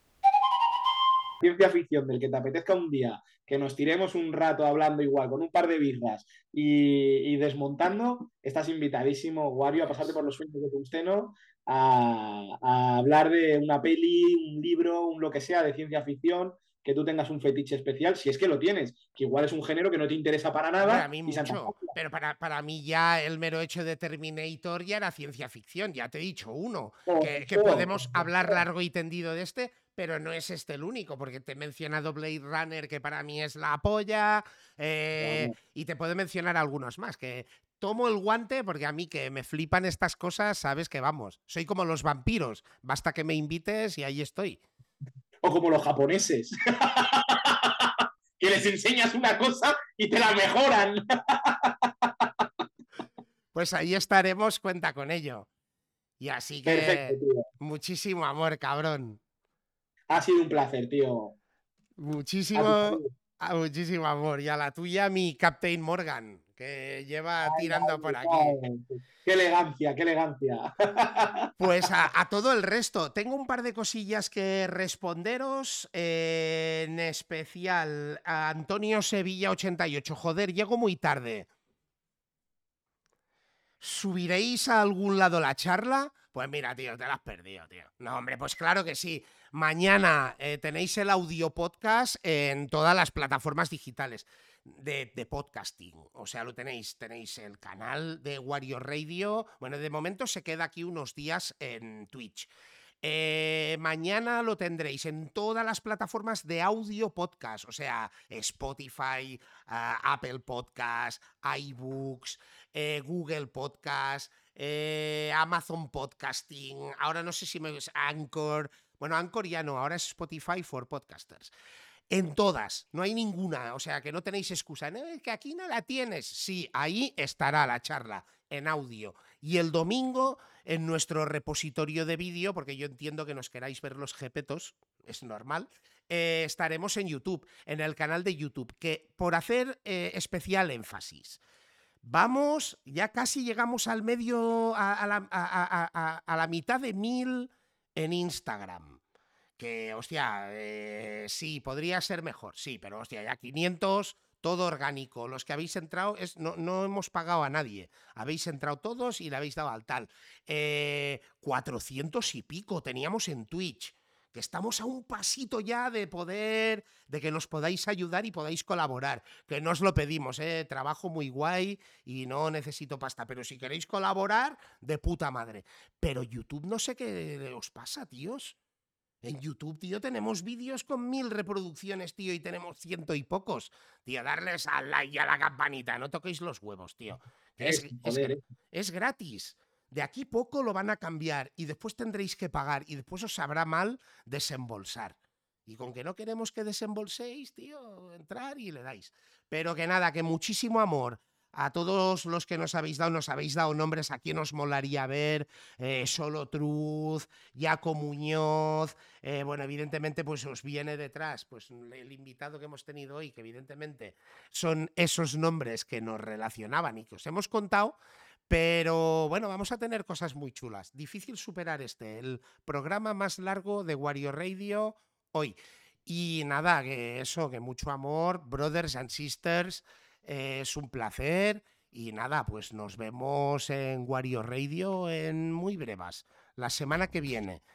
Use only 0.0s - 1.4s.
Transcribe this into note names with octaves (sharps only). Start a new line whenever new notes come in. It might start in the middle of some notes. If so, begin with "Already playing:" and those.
G5
G#5
C6
B5
A#5
B5
C6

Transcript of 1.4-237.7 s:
ciencia ficción del que te apetezca un día, que nos tiremos un rato hablando igual, con un par de birras y, desmontando, estás invitadísimo, Wario, a pasarte por los sueños de Tungsteno, a, a hablar de una peli, un libro, un lo que sea de ciencia ficción, que tú tengas un fetiche especial, si es que lo tienes, que igual es un género que no te interesa para nada. Para mí mucho, pero para, para, mí ya el mero hecho de Terminator ya era ciencia ficción, ya te he dicho uno, oh, que, oh, podemos oh, hablar largo y tendido de este, pero no es este el único, porque te he mencionado Blade Runner, que para mí es la polla, eh, y te puedo mencionar algunos más, que tomo el guante porque a mí que me flipan estas cosas, sabes que vamos, soy como los vampiros, basta que me invites y ahí estoy o como los japoneses, que les enseñas una cosa y te la mejoran. pues ahí estaremos, cuenta con ello. Y así que muchísimo amor, cabrón. Ha sido un placer, tío. Muchísimo, muchísimo amor. Y a la tuya, mi Captain Morgan que lleva tirando por aquí. Qué elegancia, qué elegancia. Pues a, todo el resto, tengo un par de cosillas que responderos, eh, en especial a Antonio Sevilla 88. Joder, llego muy tarde. ¿Subiréis a algún lado la charla? Pues mira, tío, te la has perdido, tío. No, hombre, pues claro que sí. Mañana eh, tenéis el audio podcast en todas las plataformas digitales de, podcasting. O sea, lo tenéis, tenéis el canal de Wario Radio. Bueno, de momento se queda aquí unos días en Twitch. Eh, mañana lo tendréis en todas las plataformas de audio podcast, o sea, Spotify, ah, Apple Podcast, iBooks, eh, Google Podcast, eh, Amazon Podcasting, ahora no sé si me... Anchor, bueno, Anchor ya no, ahora es Spotify for Podcasters. En todas, no hay ninguna, o sea que no tenéis excusa, que aquí no la tienes, sí, ahí estará la charla en audio. Y el domingo en nuestro repositorio de vídeo, porque yo entiendo que nos queráis ver los jepetos, es normal, eh, estaremos en YouTube, en el canal de YouTube, que por hacer eh, especial énfasis, vamos, ya casi llegamos al medio, a, la mitad de mil en Instagram que, hostia, eh, sí, podría ser mejor, sí, pero hostia, ya 500, todo orgánico. Los que habéis entrado, es, no, no hemos pagado a nadie. Habéis entrado todos y le habéis dado al tal. 400 eh, y pico teníamos en Twitch que estamos a un pasito ya de poder, de que nos podáis ayudar y podáis colaborar, que no os lo pedimos, ¿eh? trabajo muy guay y no necesito pasta, pero si queréis colaborar, de puta madre. Pero YouTube no sé qué os pasa, tíos. En YouTube, tío, tenemos vídeos con mil reproducciones, tío, y tenemos ciento y pocos. Tío, darles al like y a la campanita, no toquéis los huevos, tío. Es, ¿eh? es, gratis. De aquí poco lo van a cambiar y después tendréis que pagar y después os sabrá mal desembolsar. Y con que no queremos que desembolséis, tío, entrar y le dais. Pero que nada, que muchísimo amor a todos los que nos habéis dado, nos habéis dado nombres a quien os molaría ver, eh, Solo Truth, Jaco Muñoz, eh, bueno, evidentemente pues os viene detrás pues el invitado que hemos tenido hoy, que evidentemente son esos nombres que nos relacionaban y que os hemos contado, pero bueno, vamos a tener cosas muy chulas. Difícil superar este, el programa más largo de Wario Radio hoy. Y nada, que eso, que mucho amor, brothers and sisters es un placer y nada, pues nos vemos en Wario Radio en muy brevas. La semana que viene.